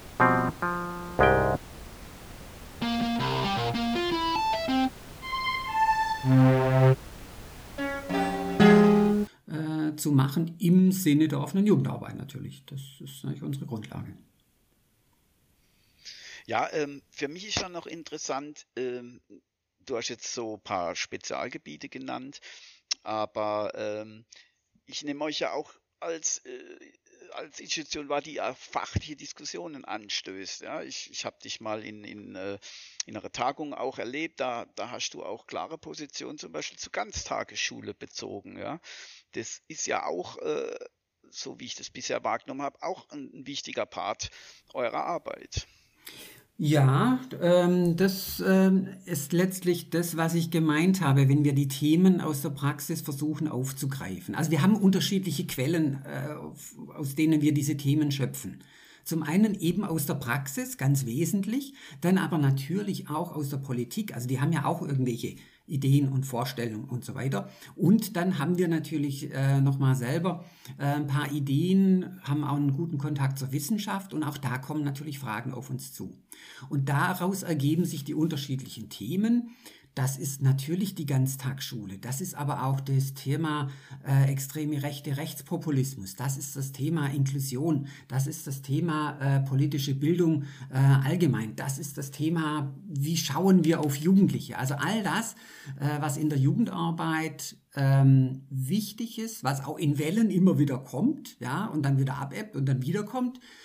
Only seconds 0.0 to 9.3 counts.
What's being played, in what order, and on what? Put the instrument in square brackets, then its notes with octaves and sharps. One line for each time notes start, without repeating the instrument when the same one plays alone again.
[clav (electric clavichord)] B2 F3 G3 C4
F3
C2 G#2 G#3 D4 G4 G5
[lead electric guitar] A#3
A#3
C2
G3
A#2
A#3
F4
E4
A5
E5
C4
[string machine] C6
A5
C3
[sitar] C#4
F2 G4
[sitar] E3 G4 G#4 [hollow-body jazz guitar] G#3